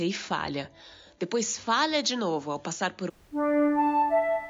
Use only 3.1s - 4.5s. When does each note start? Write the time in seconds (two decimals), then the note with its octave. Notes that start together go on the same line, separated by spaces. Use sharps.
3.32 D4
3.77 A5
4.10 E5